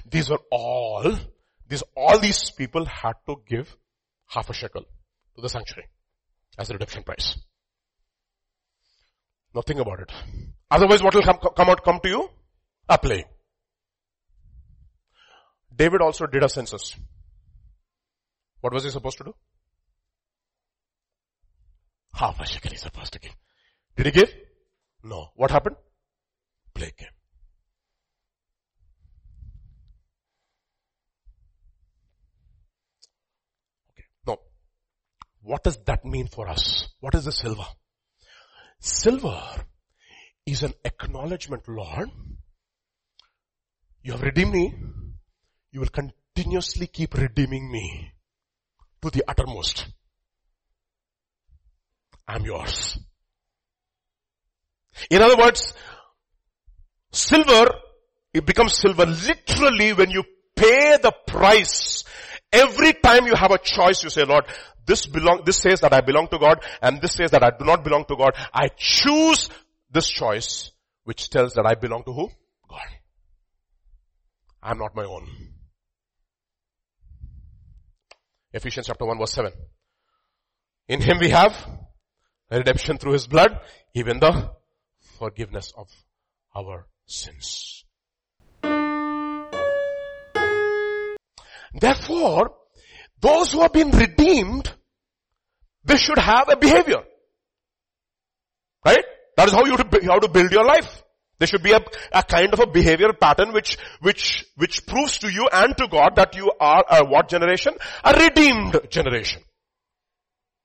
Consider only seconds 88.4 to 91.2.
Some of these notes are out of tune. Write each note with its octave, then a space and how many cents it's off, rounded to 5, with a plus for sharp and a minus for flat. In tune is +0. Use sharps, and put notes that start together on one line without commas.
D4 +25
C#5 +35
G#4 +5